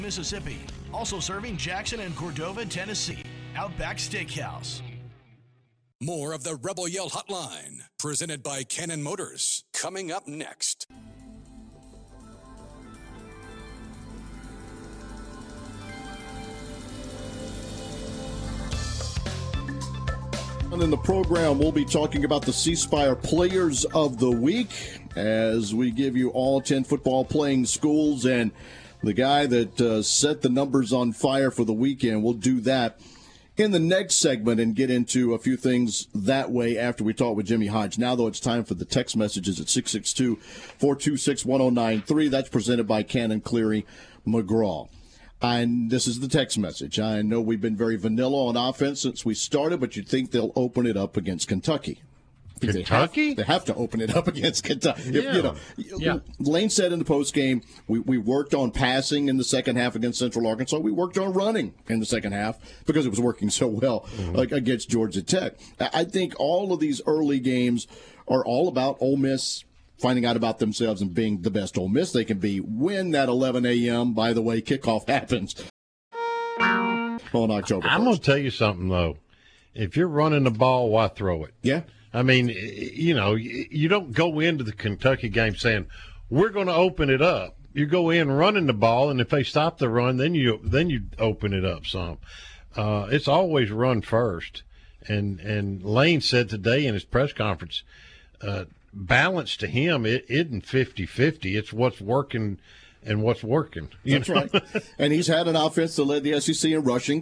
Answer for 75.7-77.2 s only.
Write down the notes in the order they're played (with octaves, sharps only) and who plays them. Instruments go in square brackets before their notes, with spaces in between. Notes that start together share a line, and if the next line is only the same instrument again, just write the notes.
[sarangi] A#4
[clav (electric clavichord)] F#3 G3 [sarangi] A#3 [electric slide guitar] A#4